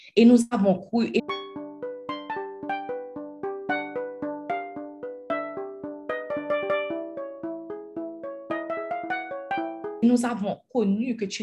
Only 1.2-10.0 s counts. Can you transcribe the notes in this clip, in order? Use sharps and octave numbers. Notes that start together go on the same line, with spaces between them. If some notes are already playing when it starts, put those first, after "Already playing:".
Already playing: D4
G4 C#6
D4
B4
D4 C6
A5
G4
D4
G5
B4
D4
G4
D4 F#5
B4
D4
G4 F5
D4
B4
D4 E5
G4
D4
B4 D#5
D5
D4
D5
G4
D5
E4
C#5
E4
G#4
E4
C#5
E4 D#5
E5
G#4
F5
E4
F#5
C#5
G5
E4
G#4